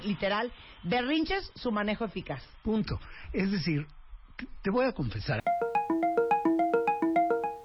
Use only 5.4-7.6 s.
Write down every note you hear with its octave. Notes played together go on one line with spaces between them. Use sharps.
F5
A#4
G#5
E4
F5
A#4
G#5
E4
F5
A#4
G#5
E4
F5
A#4
G#5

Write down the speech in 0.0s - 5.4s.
literal, berrinches, su manejo eficaz. Punto. Es decir, te voy a confesar